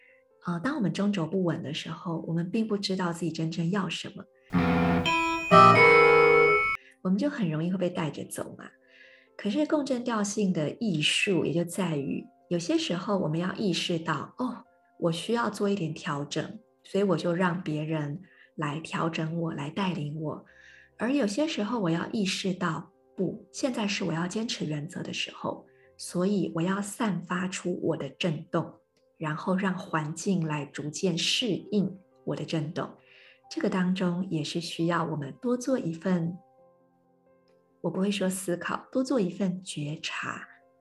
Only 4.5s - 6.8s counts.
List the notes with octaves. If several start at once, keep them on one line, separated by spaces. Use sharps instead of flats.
F2 B3
E4 D#7 G7
A#2 F3 G4 D#5 E5 E6
D#3 G#4 B4 C#6 C#7